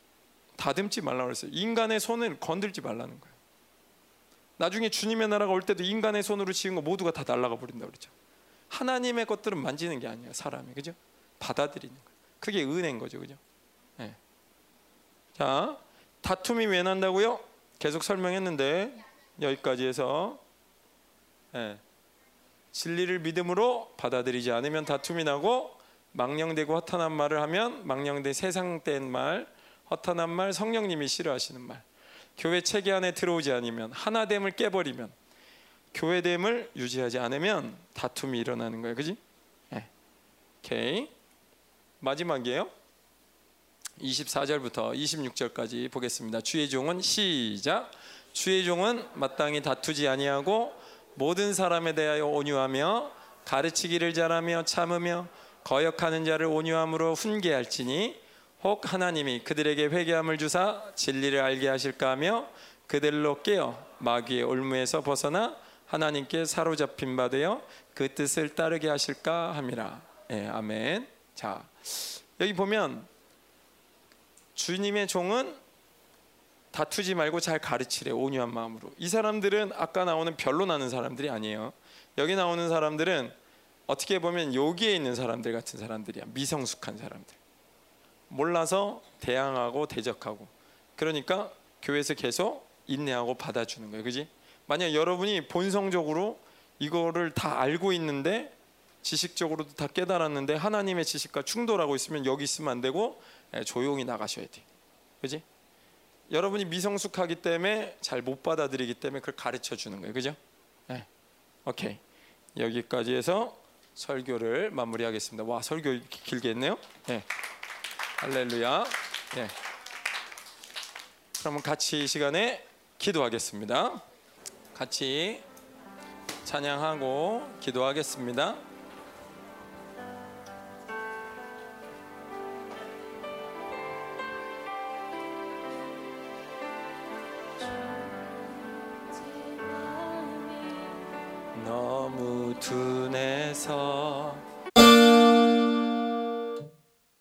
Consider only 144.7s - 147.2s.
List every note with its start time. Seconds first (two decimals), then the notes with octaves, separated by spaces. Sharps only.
144.76 A#3 D4